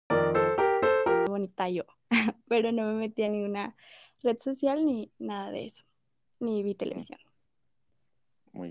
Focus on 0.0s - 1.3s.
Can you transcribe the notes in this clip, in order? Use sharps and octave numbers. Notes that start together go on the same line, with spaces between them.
F2 D#3 A#4 D5
A4 C5
G4 A#4
A4 C5
F3 G4 A#4